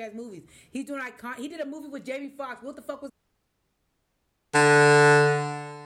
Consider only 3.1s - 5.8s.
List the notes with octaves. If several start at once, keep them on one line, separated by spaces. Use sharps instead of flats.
D3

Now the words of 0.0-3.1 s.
ass movies. He's doing icon. He did a movie with Jamie Foxx. What the fuck was